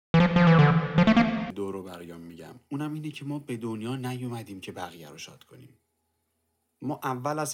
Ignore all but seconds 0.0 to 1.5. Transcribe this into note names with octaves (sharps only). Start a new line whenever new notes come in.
E3
F3
F3
E3
D3
F3
A3
A#3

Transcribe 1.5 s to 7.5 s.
دور و بریان میگم. اونم اینه که ما به دنیا نیومدیم که بقیه رو شاد کنیم. ما اول از